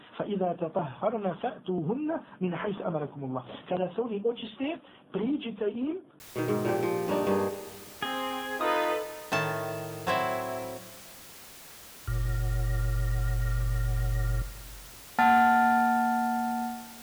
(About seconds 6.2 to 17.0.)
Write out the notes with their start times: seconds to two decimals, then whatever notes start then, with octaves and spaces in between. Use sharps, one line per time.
6.36 B2 D#3
6.48 G#2
6.65 A#2 F3 C4 G4
6.83 F3
7.08 G2 A#3 D4 D#4
7.27 G2 A#3 G#4
8.02 C4 G#4
8.61 D#4 F4 A4 B4 D#5 D#6
9.32 A2 D#3 A5
10.07 F#3 C4 E4
12.08 F#1 A#2
15.19 A#3 F#5 A5 F6 A6